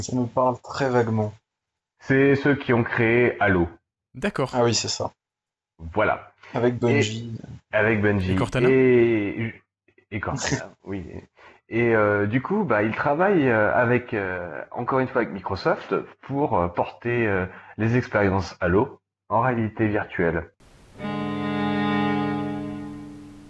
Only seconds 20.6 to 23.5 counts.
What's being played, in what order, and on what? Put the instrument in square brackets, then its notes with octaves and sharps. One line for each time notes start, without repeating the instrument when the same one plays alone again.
[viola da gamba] G#2 D3 G#3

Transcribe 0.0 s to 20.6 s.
Ça nous parle très vaguement. C'est ceux qui ont créé Halo. D'accord. Ah oui, c'est ça. Voilà. Avec Bungie. avec Bungie. Et Cortana. Et, et Cortana, oui. Et euh, du coup, bah, ils travaillent euh, avec, euh, encore une fois, avec Microsoft pour porter les expériences Halo en réalité virtuelle.